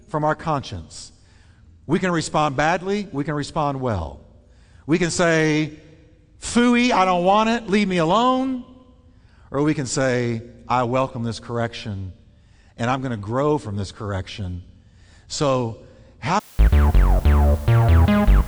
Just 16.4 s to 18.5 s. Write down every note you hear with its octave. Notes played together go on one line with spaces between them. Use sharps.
G#1
D2
F#1
D2
A#2
E2
G#3
G1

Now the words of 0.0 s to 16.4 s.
from our conscience, we can respond badly, we can respond well. We can say, Fooey, I don't want it, leave me alone. Or we can say, I welcome this correction and I'm going to grow from this correction. So, how